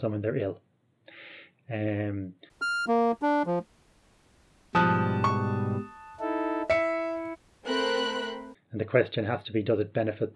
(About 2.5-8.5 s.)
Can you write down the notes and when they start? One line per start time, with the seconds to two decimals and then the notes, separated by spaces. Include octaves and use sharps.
2.62 F6
2.88 A#3
3.22 D4
3.46 F3
4.75 G#2 B2 F3 G3 A5 D#6 F#6
5.24 C#6
6.20 D#4 E4 A4
6.70 E4 E5 C#7
7.66 A3 C4 A#4 C5 B5 F#6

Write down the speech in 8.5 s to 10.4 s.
and the question has to be does it benefit